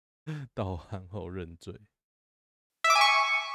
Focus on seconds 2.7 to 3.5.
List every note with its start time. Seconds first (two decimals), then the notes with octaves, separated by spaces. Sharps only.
2.84 E5
2.90 D6
2.95 G#5
3.01 C#6